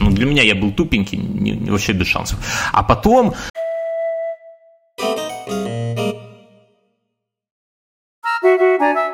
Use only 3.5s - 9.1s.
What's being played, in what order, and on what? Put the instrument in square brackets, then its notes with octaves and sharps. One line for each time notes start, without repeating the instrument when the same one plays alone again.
[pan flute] E5
[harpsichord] A3 B3 C4 G4 B4
D#4 C5
F#5
C2 G#4 F5
A#2
G3 G#3 A#3
[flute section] A#5 E6 F6
F#4 E5
F#4 E5
D4 D5 G#5 A#5
E5 E6